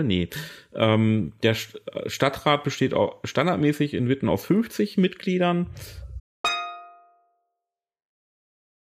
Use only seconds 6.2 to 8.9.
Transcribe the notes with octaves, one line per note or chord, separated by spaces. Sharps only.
F5 D#6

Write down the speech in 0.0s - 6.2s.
Nee. Ähm, der Stadtrat besteht auch standardmäßig in Witten aus 50 Mitgliedern.